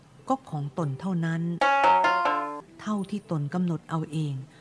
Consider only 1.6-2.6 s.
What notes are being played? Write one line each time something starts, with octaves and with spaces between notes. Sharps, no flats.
C#4
F#3
F4
D3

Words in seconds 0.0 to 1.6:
ก็ของตนเท่านั้น